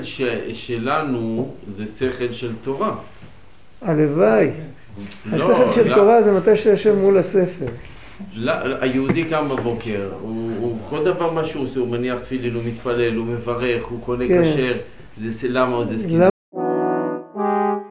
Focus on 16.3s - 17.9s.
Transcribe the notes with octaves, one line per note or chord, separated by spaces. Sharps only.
E3 F#3 B3 D4 D#4 F#4
G#3 G4